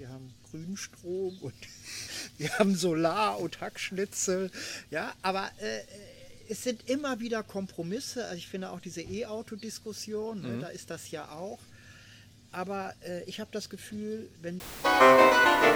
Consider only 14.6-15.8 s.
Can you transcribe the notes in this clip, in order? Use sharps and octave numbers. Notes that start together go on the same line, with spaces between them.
C#4 D#4 F#4 B4
C3
A#2 B3 D#4 C5
B4
D4 D#4 F4
B2 D#3 A3 A#3 D4